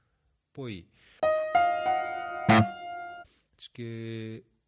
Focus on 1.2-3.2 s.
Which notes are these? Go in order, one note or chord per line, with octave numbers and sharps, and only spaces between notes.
D#5
F5
F#5
A2 F5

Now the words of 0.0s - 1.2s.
ぽい